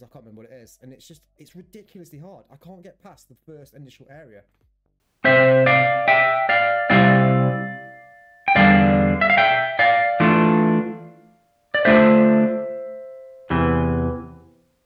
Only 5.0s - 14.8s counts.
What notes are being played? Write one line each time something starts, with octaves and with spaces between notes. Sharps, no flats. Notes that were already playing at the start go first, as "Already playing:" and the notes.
C3 F3 C4 C5 E5
D5 F5
E5 G5
D5 F5
C3 G3 C4 E4 D5 F5
G5
E2 D3 G3 D4 D5 F5
E5
F5
E5 G5
D5 F5
E3 A3 D4 F4
D5
D3 A3 D4 F4 C5 E5
E2 C3 E3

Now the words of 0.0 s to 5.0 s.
I can't remember what it is, and it's just it's ridiculously hard. I can't get past the first initial area.